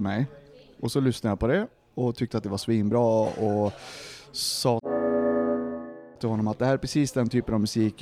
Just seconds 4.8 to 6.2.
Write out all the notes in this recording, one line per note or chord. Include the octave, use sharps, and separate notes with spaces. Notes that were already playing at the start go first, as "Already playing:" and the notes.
E2 C#3 B3 D5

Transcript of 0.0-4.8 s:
mig. Och så lyssnade jag på det och tyckte att det var svinbra och sa